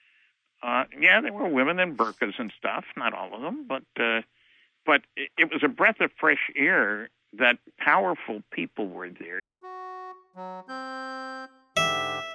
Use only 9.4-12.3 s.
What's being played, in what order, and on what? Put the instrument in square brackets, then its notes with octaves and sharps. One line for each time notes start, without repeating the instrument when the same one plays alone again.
[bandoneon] F#4
F#3
C4 G6
[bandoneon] G#2 D3 G4 [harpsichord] E5